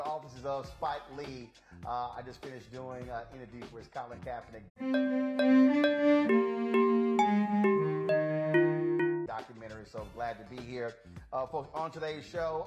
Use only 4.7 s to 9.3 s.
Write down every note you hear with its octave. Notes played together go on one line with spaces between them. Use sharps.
C4
D5
C4
C4 D5
D4
D5
D4
A#3 G4
G4
G#3 G#5
G#3
G4
D#3
D#3 D#5
F4
F4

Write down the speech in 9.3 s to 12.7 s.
documentary, so glad to be here. Uh, folks, on today's show,